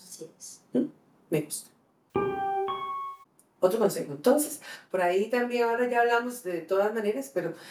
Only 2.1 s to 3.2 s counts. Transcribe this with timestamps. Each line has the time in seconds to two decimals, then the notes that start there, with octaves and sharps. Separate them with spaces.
2.16 G4
2.68 C#6